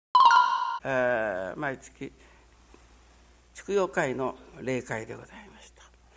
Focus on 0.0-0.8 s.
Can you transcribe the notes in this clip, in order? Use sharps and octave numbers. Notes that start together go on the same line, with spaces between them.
B5
C6
A#5
F6
B5